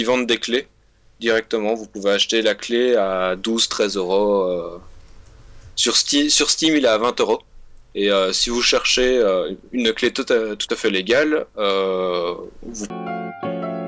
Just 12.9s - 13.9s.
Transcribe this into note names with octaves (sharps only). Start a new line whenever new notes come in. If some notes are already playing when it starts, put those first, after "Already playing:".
Already playing: F3 A3 C#4 F#4 G5
F5
F3 A3 C#4 F#4 C#5
E5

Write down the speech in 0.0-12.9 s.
vendent des clés directement. Vous pouvez acheter la clé à 12-13 euros. Sur, Steam, sur Steam, il est à 20 euros. Et si vous cherchez une clé tout à, tout à fait légale, vous